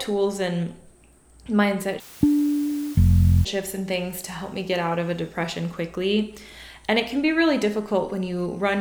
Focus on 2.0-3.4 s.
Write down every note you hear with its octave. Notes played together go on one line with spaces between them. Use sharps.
D4
F1